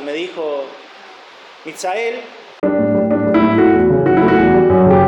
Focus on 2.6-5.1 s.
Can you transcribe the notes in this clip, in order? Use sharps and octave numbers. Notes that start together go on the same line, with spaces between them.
G3 D4
A2
G3
A2 D4
G3
E4
A2
A3 F#4
E2
C#3
F#3 F#4
A3 E4
F#4
E2
G3
F#2
C#3 G4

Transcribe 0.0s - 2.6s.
Me dijo, Misael,